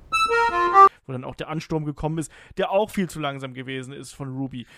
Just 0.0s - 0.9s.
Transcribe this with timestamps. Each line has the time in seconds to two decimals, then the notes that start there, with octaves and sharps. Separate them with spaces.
0.13 E6
0.30 A#4
0.51 F4
0.73 G4